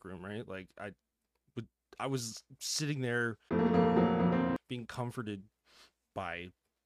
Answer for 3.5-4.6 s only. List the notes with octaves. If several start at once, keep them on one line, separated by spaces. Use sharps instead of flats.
F2 A3
A#3
A3
F2 A#3
A3
F2 F#3 A#3
F2 A#3
C4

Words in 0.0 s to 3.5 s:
room right? Like i would i was sitting there